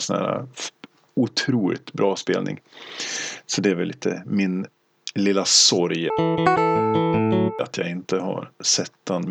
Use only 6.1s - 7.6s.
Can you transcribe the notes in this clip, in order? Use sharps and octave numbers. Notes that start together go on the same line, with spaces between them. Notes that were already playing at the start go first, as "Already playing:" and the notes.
Already playing: A4
E3
E3
F#4
E3 A4
A2
E3
A2
F#3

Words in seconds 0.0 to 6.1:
sån här otroligt bra spelning. Så det är väl lite min lilla sorg